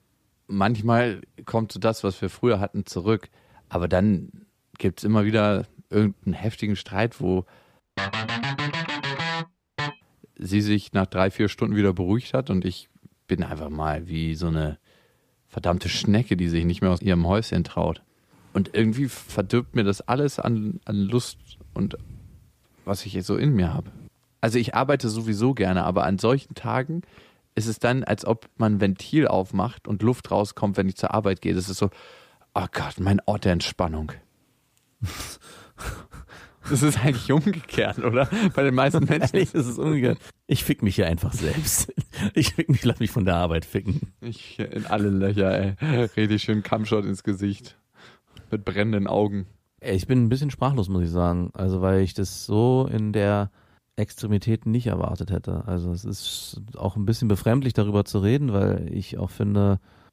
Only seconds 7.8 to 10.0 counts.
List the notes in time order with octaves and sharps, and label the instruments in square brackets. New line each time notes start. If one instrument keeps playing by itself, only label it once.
[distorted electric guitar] G2
A2
A#2
C#3
D3
E3
D3
C#3
E3
D3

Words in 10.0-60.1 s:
sie sich nach drei, vier Stunden wieder beruhigt hat und ich bin einfach mal wie so eine verdammte Schnecke, die sich nicht mehr aus ihrem Häuschen traut. Und irgendwie verdirbt mir das alles an, an Lust und was ich jetzt so in mir habe. Also ich arbeite sowieso gerne, aber an solchen Tagen ist es dann, als ob man ein Ventil aufmacht und Luft rauskommt, wenn ich zur Arbeit gehe. Das ist so, oh Gott, mein Ort der Entspannung. Das ist eigentlich umgekehrt, oder? Bei den meisten Menschen. Ist umgekehrt. Ich fick mich hier einfach selbst. Ich fick mich, lass mich von der Arbeit ficken. Ich in alle Löcher, ey. Richtig schön Kampfshot ins Gesicht. Mit brennenden Augen. Ich bin ein bisschen sprachlos, muss ich sagen. Also, weil ich das so in der Extremität nicht erwartet hätte. Also, es ist auch ein bisschen befremdlich, darüber zu reden, weil ich auch finde,